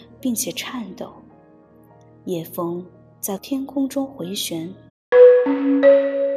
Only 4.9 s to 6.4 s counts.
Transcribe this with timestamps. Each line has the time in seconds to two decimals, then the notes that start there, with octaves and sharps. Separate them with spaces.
5.12 B4
5.46 C#4
5.83 C#5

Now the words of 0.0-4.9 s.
并且颤抖。夜风在天空中回旋